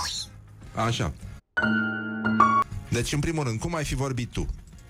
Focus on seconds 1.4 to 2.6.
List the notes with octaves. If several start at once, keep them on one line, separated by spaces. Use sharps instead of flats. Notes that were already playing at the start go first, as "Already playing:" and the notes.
F#6
A2 F6
A2 F6
C#6